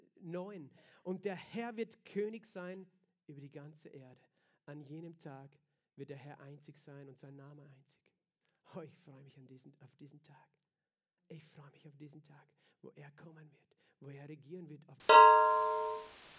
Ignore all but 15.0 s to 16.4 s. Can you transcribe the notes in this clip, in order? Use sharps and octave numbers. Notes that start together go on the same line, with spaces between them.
A4 D#5 A#5 C6 F6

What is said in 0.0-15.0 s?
9, und der Herr wird König sein über die ganze Erde. An jenem Tag wird der Herr einzig sein und sein Name einzig. Oh, ich freue mich an diesen, auf diesen Tag. Ich freue mich auf diesen Tag, wo er kommen wird, wo er regieren wird auf